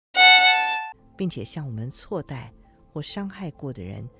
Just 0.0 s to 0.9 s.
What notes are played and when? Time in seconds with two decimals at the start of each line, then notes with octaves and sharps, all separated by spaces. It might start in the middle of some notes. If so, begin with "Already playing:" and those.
0.16 F#5 A5
0.46 A5